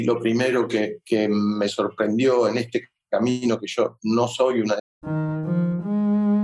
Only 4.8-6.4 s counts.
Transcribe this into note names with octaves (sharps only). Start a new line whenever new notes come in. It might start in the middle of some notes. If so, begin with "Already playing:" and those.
D#3
F3
G#3